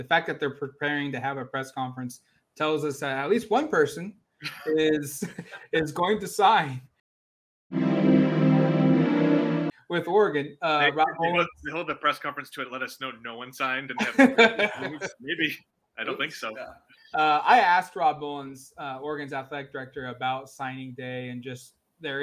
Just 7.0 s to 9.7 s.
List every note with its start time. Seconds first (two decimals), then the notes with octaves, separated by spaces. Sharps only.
7.70 D#3 F3 G3 C4 E4
8.87 E3 F3 A#3 C#4 D4 E4